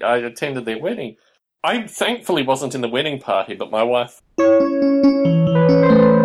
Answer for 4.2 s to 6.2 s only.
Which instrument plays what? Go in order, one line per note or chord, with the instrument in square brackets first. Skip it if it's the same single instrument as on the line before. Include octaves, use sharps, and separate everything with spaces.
[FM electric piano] E4 [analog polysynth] C#5
[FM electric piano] C#4
C#4
C#4
E3
E3
[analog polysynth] B4
[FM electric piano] C#4
[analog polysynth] C5
[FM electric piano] A3